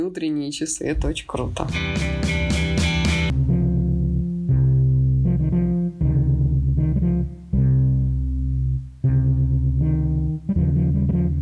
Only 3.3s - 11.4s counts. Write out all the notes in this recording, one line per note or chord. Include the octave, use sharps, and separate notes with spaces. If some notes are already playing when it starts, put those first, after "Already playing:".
Already playing: C#2 C3
F3
C2 C3
F3
D#3
F3
C#2 C3 D#3
D#3
G3
F3
C2 C3 G3
C#2 C3
D#3
G3
D#2 C#3 F3
F3
G3
G3
F3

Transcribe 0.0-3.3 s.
утренние часы. Это очень круто.